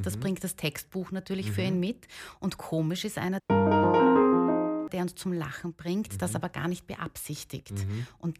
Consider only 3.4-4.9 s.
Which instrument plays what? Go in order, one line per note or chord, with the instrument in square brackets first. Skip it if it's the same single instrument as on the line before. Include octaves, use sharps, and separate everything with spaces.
[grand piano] G2 [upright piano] A#4
[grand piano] D#4
[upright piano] A#4
[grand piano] F3
[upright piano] A#4
[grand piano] C4
[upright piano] A#4
[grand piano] C4 [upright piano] G#4
[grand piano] F3
D#4